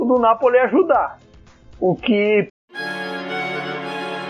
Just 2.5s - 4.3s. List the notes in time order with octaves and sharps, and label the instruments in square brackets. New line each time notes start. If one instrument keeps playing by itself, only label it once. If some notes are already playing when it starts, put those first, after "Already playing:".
[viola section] D3 F#3 C#4 F4 G#5
F#5
G#5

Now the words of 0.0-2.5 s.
do Napoli ajudar. O que,